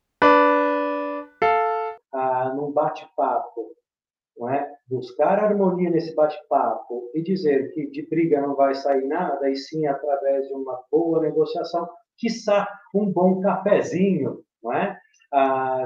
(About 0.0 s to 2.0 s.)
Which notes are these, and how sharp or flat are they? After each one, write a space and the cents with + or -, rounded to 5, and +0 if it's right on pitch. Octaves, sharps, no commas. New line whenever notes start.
D4 -15 B4 +0 A5 +25
A4 +0 F5 +0